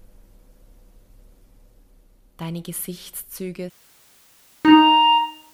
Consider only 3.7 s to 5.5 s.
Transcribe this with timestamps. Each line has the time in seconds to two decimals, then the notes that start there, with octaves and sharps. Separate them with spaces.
4.65 D#4 A#5